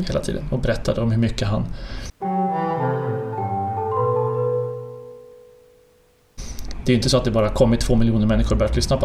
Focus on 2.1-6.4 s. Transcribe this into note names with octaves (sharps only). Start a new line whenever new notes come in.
F#3 G4 G5
E3
B5
C3 A4 A5
A2
A5
G2 G4 G5
A2
A4 A5
C6
B2 B4 B5
A4 A5
B4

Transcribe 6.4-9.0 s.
det är inte så att det bara kommit två miljoner människor och börjat lyssna på